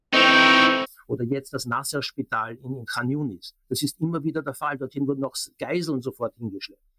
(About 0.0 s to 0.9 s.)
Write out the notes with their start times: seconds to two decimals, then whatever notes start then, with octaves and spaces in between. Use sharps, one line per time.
0.13 E3 A3 C4 D#4 E4 G5 C#6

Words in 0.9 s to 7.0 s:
oder jetzt das Nasser-Spital in, in Khan Yunis. Das ist immer wieder der Fall. Dorthin wurden noch Geiseln sofort hingeschleppt.